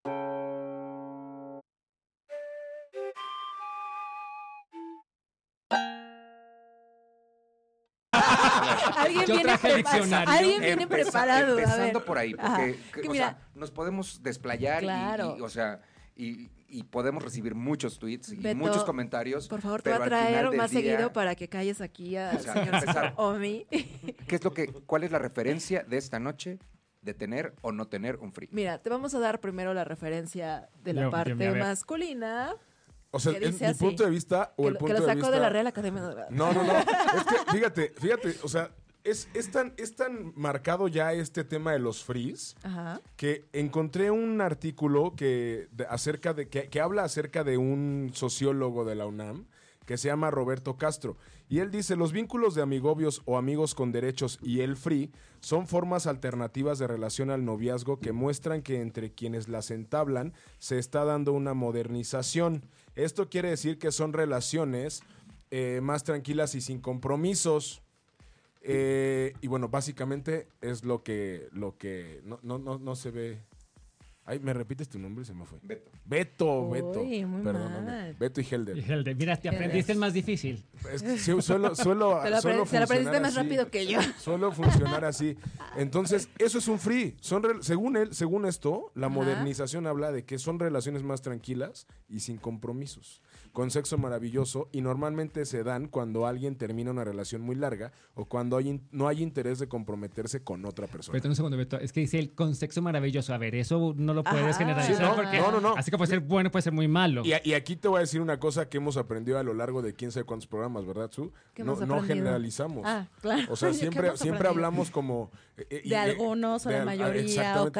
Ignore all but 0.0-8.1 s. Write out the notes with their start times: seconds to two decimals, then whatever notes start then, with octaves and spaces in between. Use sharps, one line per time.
0.05 C#3 A4 G5
2.30 D5
2.94 G4 C5
3.16 C6 D6
3.59 G#5
4.73 E4 A5
5.71 A#3 G5 G#5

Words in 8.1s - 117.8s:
Alguien Yo viene, traje el prepa- diccionario. alguien viene Empeza- preparado. a Empezando ver. por ahí, porque que- Que o mira, sea, nos podemos desplayar y- Claro. y, o sea, y, y podemos recibir muchos tweets y Beto, muchos comentarios. Por favor, te voy a traer más día, seguido para que calles aquí al O sea, señor empezar. Omi. ¿Qué es lo que, cuál es la referencia de esta noche de tener o no tener un free. Mira, te vamos a dar primero la referencia de la Yo- parte a masculina. O sea, en mi así. punto de vista o el lo, punto que lo de sacó vista de la Real Academia de No, no, no. es que fíjate, fíjate, o sea, es, es tan, es tan marcado ya este tema de los frees Ajá. que encontré un artículo que de- acerca de que, que habla acerca de un sociólogo de la UNAM que se llama Roberto Castro y él dice los vínculos de amigobios o amigos con derechos y el free son formas alternativas de relación al noviazgo que muestran que entre quienes las entablan se está dando una modernización. Esto quiere decir que son relaciones eh, más tranquilas y sin compromisos. Eh, y bueno, básicamente es lo que, lo que no, no, no, no se ve. Ay, ¿me repites tu nombre? Se me fue. Beto. Beto, Uy, Beto. muy Perdóname. mal. Beto y Helder. Y el de, mira, te aprendiste el más difícil. Es que sí, suelo, suelo, Te lo, suelo te lo aprendiste más así. rápido que yo. Suelo funcionar así. Entonces, eso es un free. Son según él, según esto, la Ajá. modernización habla de que son relaciones más tranquilas y sin compromisos, con sexo maravilloso y normalmente se dan cuando alguien termina una relación muy larga o cuando hay no hay interés de comprometerse con otra persona. Beto, un segundo, Beto. Es que dice el contexto maravilloso. A ver, eso no lo puedes Ajá. generalizar Sí, no, porque no, no, no. así que puede ser bueno, puede ser muy malo. Y, y aquí te voy a decir una cosa que hemos aprendido a lo largo de quién sabe cuántos programas, ¿verdad, Su? ¿Qué No, no generalizamos. Ah, claro. O sea, Oye, ¿qué siempre, siempre hablamos como... eh, eh, y De algunos o de al- mayoría, exactamente.